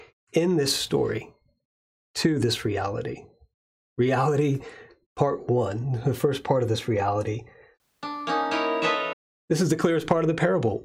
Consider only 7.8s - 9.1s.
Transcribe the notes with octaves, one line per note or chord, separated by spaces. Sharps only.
D4
A#3 C#4 D#4
D#4 E4 A#4 C#5 D#5
F4 A4 B4 C#5 D#5 E5